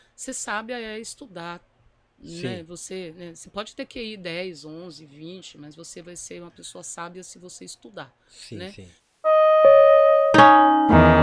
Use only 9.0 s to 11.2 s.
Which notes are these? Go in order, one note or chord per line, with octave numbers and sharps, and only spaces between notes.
D#5
C#5
C#4 D#4
E2 D#3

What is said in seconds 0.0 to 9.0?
você sabe, é estudar. Né? Você, né? você pode ter que ir 10, 11, 20, mas você vai ser uma pessoa sábia se você estudar. Sim, né? Sim.